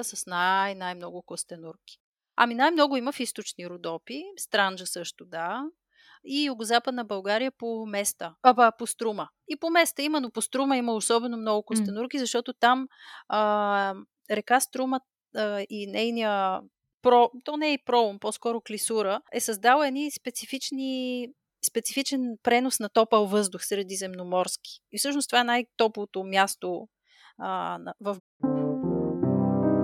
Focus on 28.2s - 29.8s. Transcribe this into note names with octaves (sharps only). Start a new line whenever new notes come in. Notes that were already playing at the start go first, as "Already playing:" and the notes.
D3 C4
D#2 D#3 F3
G2 C3 G3
D#4